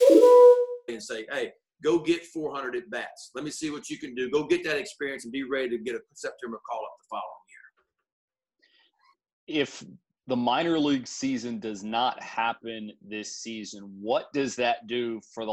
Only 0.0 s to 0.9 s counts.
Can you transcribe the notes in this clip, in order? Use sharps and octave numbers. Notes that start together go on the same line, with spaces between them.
B4
C#5
E4
A4
B4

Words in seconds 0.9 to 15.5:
and say, hey, go get 400 at bats. Let me see what you can do. Go get that experience and be ready to get a September call up the following year. If the minor league season does not happen this season, what does that do for the